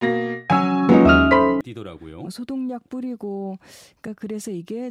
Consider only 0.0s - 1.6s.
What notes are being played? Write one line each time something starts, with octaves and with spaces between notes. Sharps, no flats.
B2 A#3 A#6
F#3 C#4 G#5 E6
F#3 G#3 A#3 C#4 D#4 F4 B4
D#2 E5 D#6 F6
A4 C5 B5 C6 B6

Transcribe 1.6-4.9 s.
띄더라고요. 뭐 소독약 뿌리고, 그러니까 그래서 이게